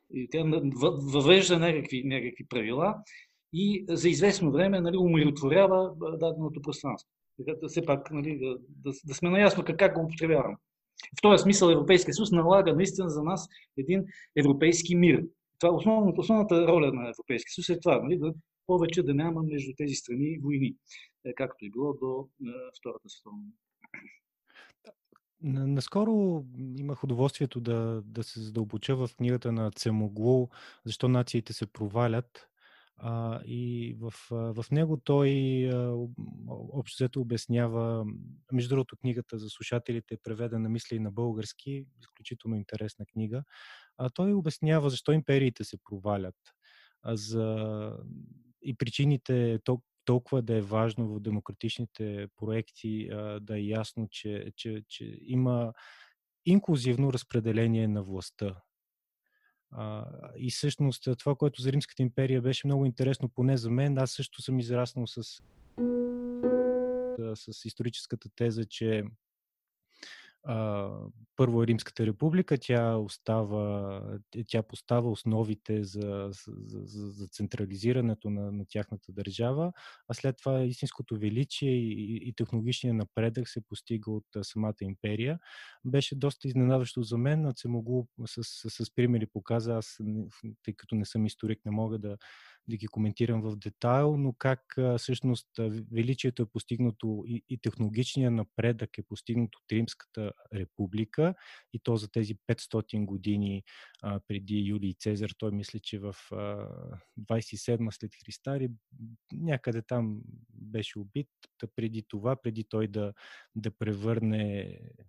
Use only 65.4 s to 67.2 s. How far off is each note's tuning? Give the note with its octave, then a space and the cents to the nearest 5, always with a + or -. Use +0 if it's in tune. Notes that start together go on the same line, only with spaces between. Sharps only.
B3 -25
B3 +25